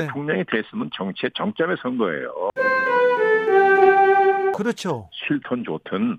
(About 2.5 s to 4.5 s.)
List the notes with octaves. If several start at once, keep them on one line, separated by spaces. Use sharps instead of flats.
C5
B4
A4
G4
G4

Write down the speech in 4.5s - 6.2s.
그렇죠. 싫든 좋든.